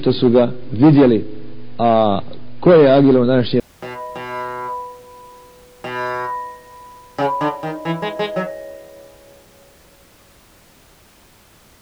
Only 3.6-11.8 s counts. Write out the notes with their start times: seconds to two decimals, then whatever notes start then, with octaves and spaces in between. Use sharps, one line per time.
3.82 B2
4.15 B2
5.84 B2
7.18 C#3
7.41 D3
7.63 D#3
7.85 E3
8.02 G#3
8.19 G#3
8.36 F#3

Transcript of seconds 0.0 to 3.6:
što su ga vidjeli. A ko je agile u današnje